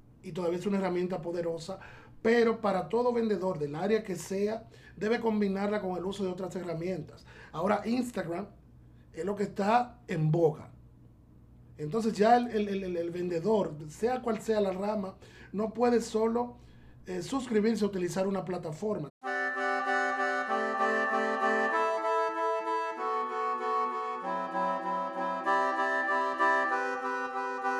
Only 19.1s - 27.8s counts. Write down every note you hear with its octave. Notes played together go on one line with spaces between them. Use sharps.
C4 G4 D5 F#5
C4 G4 D5 F#5
C4 G4 D5 F#5
C4 G4 D5 F#5
A3 C4 G4 D5
A3 C4 G4 D5
A3 C4 G4 D5
A3 C4 G4 D5
E4 A4 E5
E4 A4 E5
E4 A4 E5
E4 A4 E5
B3 F#4 A4
B3 F#4 A4
B3 F#4 A4
B3 F#4 A4
F#3 C4 E4
F#3 C4 E4
F#3 C4 E4
F#3 C4 E4
C4 E4 G4 D5
C4 E4 G4 D5
C4 E4 G4 D5
C4 E4 G4 D5
C4 G4 B4
C4 G4 B4
C4 G4 B4
C4 G4 B4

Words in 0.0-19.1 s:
y todavía es una herramienta poderosa pero para todo vendedor del área que sea, debe combinarla con el uso de otras herramientas. Ahora Instagram es lo que está en boga. Entonces ya el, vendedor, sea cual sea la rama, no puede solo eh, suscribirse a utilizar una plataforma.